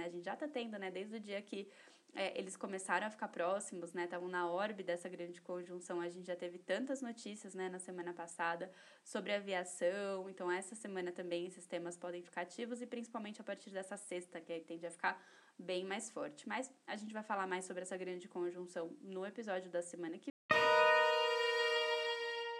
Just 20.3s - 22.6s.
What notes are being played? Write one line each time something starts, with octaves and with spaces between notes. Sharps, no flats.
A#4 B4 D#5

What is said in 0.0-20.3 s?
A gente já está tendo, né, desde o dia que é, eles começaram a ficar próximos, né? Estavam na órbita dessa grande conjunção. A gente já teve tantas notícias, né, na semana passada sobre aviação. Então, essa semana também esses temas podem ficar ativos e principalmente a partir dessa sexta, que aí tende a ficar bem mais forte. Mas a gente vai falar mais sobre essa grande conjunção no episódio da semana que